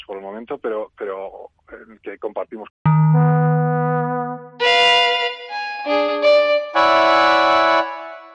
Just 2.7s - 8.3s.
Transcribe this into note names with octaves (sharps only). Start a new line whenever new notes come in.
D#3
B3
B4 F5
G#5
D4 G#4
D5
E4 C#5 D5 E5 F#5 G#5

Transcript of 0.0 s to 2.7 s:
por el momento, pero, pero en que compartimos